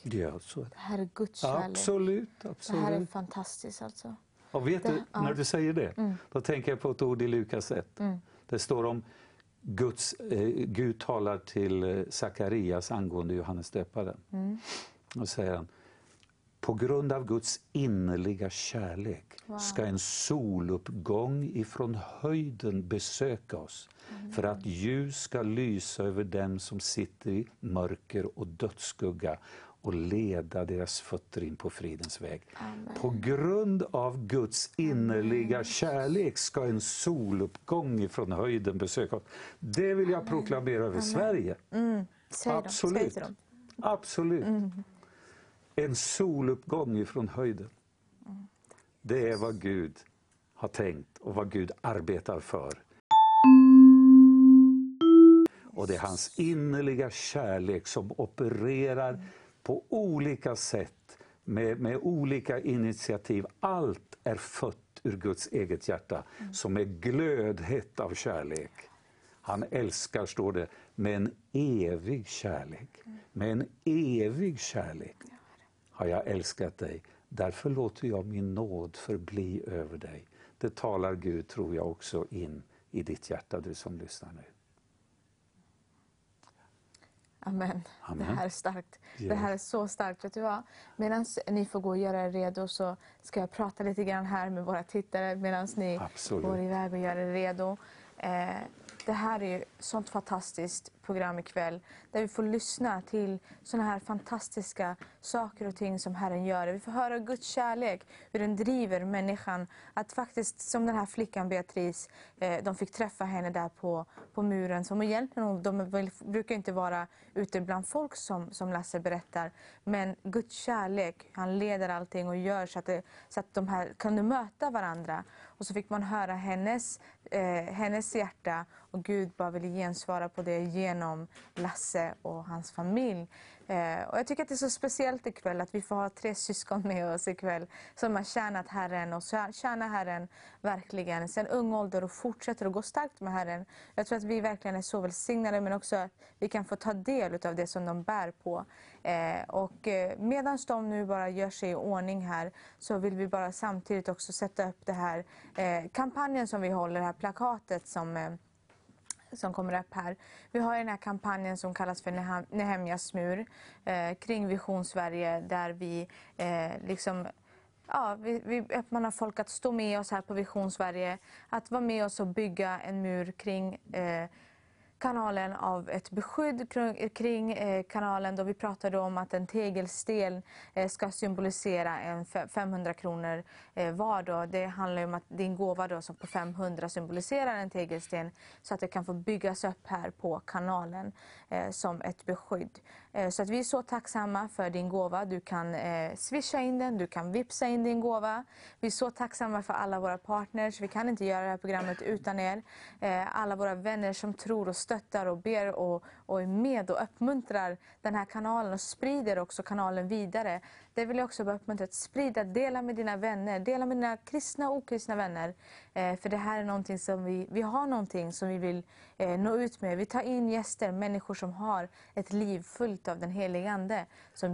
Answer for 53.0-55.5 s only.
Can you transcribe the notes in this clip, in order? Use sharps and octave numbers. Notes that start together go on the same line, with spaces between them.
A5
C4
E4